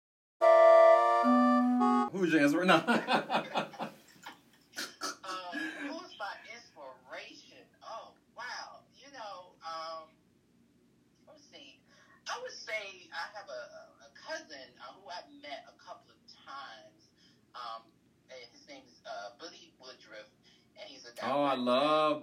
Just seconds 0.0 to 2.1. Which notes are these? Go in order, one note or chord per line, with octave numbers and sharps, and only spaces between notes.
F4 A#4 D5 E5
B3 D5
F#4 G#4